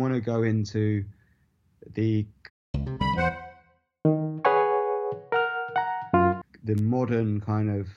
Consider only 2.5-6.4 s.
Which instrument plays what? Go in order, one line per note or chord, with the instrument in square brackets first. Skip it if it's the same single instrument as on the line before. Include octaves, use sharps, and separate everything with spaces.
[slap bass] C#2
C3
[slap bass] C2 D3 G3 [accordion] B5
[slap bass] E2 [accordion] C5 F#5
[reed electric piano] D#3
G#4 B4 C#5 F#5 G#5 C#6
A#4 F#5 F6
F#5 A#5
F#2 F4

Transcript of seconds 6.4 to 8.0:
the modern kind of